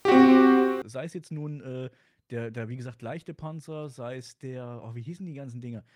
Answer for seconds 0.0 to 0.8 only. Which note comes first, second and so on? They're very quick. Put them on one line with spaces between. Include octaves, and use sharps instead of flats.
G4 F#4 C4